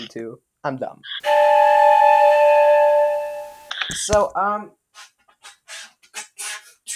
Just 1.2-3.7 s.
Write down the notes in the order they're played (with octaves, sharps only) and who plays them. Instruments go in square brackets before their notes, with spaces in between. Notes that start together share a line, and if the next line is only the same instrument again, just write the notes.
[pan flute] D5 [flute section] G#5 A5